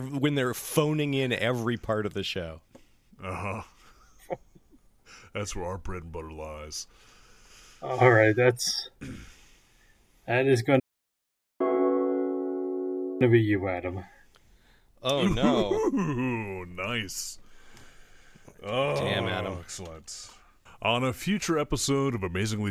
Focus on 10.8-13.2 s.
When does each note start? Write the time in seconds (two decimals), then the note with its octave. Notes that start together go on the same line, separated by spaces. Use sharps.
11.60 C#4 F#4 A4 B4 E5 C#6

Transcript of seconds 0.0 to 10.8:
when they're phoning in every part of the show. Uh-huh. That's where our bread and butter lies. All right, that's that is going